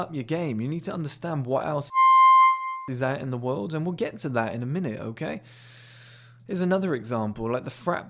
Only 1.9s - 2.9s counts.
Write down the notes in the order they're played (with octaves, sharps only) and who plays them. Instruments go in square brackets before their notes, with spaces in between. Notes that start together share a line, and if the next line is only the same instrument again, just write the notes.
[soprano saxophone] C6